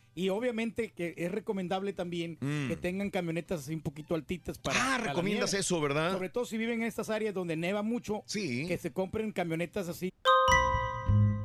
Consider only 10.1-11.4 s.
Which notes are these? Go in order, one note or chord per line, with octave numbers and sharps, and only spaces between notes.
C5 C6 D#6
B1 G2 B5 B6
A#2
A1 G#2